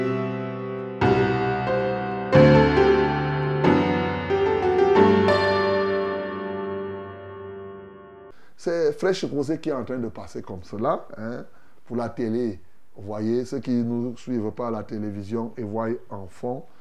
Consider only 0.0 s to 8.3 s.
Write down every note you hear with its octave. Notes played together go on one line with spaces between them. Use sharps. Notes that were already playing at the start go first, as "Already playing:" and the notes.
Already playing: B2 G3 C4 E5
C2 B2 G3
C5
D2 D3 A3 C4 C5
A4
G4
F#2 E3 B3 D4 F#4
G4
A4
F#4
G4
G2 F#3 A3 D4 A4
D5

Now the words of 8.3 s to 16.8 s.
C'est Fraîche Rosé qui est en train de passer comme cela. Hein, pour la télé, voyez, ceux qui ne nous suivent pas à la télévision et voient en fond,